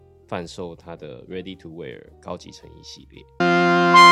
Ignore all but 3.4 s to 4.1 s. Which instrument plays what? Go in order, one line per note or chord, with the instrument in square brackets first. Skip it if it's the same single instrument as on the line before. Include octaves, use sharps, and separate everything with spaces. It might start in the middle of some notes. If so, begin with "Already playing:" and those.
Already playing: [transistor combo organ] F3 C4 F4
[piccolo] C6